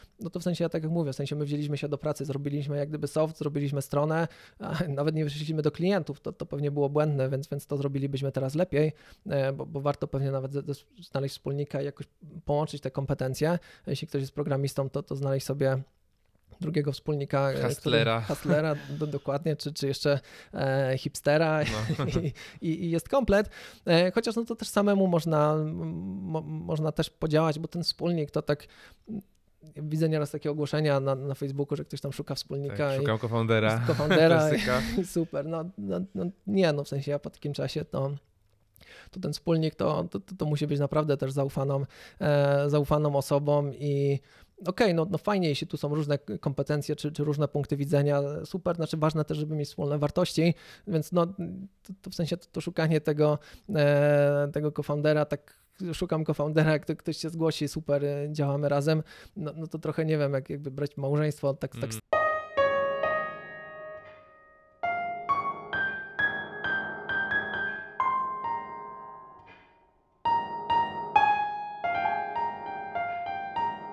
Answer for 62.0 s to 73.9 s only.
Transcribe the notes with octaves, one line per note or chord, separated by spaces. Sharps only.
D#5
C#5
D#5
F5
C#6
G6
G#6
G6
G6
G#6
G6
C6
A#5
A#5
A#5
G#5
F5
G5
G#5
A#5
G5
F5
G5
A#5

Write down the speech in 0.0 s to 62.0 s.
no to w sensie ja tak jak mówię, w sensie my wzięliśmy się do pracy, zrobiliśmy jak gdyby soft, zrobiliśmy stronę, nawet nie wyszliśmy do klientów, to, to pewnie było błędne, więc, więc to zrobilibyśmy teraz lepiej, e, bo, bo warto pewnie nawet znaleźć wspólnika i jakoś połączyć te kompetencje. Jeśli ktoś jest programistą, to, to znaleźć sobie drugiego wspólnika. Hustlera. Hustlera, do, dokładnie, czy, czy jeszcze e, hipstera no. I, i, i, jest komplet. E, chociaż no to też samemu można, mo, można też podziałać, bo ten wspólnik to tak widzę nieraz takie ogłoszenia na, na Facebooku, że ktoś tam szuka wspólnika. Tak, szukam co-foundera. Co-foundera super. No, no, no, nie, no w sensie ja po takim czasie to to ten wspólnik to, to, to, musi być naprawdę też zaufaną, e, zaufaną osobą i okej, okay, no, no fajnie, jeśli tu są różne kompetencje czy, czy różne punkty widzenia, super, znaczy ważne też, żeby mieć wspólne wartości, więc no to, to w sensie to, to szukanie tego, e, tego co-foundera tak szukam co-foundera, jak ktoś się zgłosi, super, e, działamy razem, no, no to trochę nie wiem, jak jakby brać małżeństwo tak, tak z Mm.